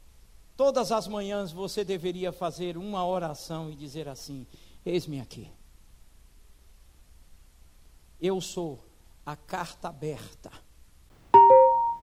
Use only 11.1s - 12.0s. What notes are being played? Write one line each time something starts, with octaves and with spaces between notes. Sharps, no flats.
G4 A#5
C5